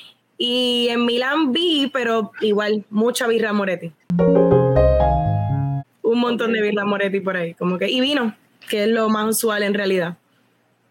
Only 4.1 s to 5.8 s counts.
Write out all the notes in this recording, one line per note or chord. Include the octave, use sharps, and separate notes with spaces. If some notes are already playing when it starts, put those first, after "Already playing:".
Already playing: F3
A#4 C#5
C#4
G#4 C5
C3 G#4 C5
C2 C5 D#5
D#3 F5 G#5
G#2
C#3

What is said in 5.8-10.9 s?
un montón de birra Moretti por ahí, como que, y vino, que es lo más usual en realidad.